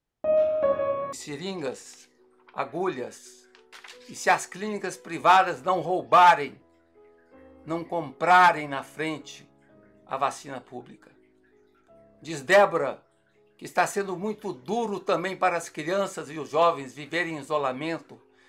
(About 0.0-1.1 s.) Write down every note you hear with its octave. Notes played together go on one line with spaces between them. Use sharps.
D#5
C#5